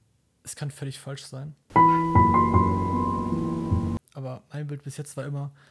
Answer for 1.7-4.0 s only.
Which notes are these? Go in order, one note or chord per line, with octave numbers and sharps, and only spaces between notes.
E3 B5
F#1 B5
C6
F#2 C6
B3
E3
F#1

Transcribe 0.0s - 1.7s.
Es kann völlig falsch sein,